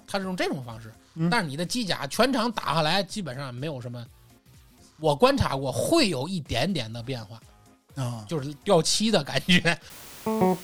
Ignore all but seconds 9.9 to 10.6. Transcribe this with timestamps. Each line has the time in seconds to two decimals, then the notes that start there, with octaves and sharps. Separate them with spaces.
10.26 A3
10.41 F#3